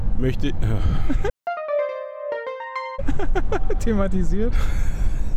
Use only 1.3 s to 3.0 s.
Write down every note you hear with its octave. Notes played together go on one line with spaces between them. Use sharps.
F5
D#5
D5
C5
C5
A#4
C5
A#5
C6